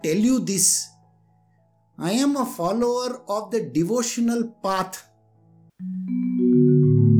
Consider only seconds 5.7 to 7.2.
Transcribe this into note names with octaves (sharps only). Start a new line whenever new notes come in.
F#3
F#3
B3
B3
F#4
D3
D3
A2
A3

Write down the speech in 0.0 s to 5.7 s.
tell you this. I am a follower of the devotional path.